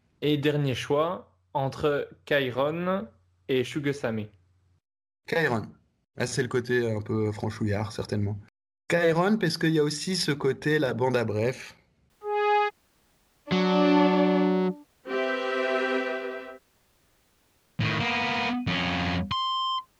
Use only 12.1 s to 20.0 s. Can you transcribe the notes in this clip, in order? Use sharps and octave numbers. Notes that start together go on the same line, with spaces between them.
G#4
F#3 D4
C4 G4 B4 E5
A2 D#3
A#3 B3
F2 C#4
C6